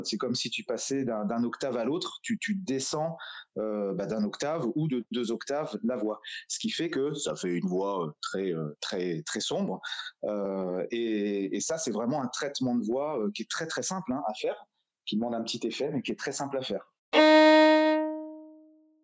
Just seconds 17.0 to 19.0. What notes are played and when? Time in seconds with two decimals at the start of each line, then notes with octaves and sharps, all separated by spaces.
17.13 D#4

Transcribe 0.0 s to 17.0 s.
C'est comme si tu passais d'un octave à l'autre, tu, tu, descends euh, bah, d'un octave ou de deux octaves la voix. Ce qui fait que ça fait une voix euh, très très très sombre. Euh, et, et, ça, c'est vraiment un traitement de voix qui est très très simple hein, à faire, qui demande un petit effet, mais qui est très simple à faire.